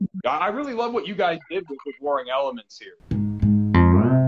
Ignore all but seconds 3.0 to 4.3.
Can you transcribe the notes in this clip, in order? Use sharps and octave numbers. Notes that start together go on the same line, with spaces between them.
G#2
G#2
F2
C3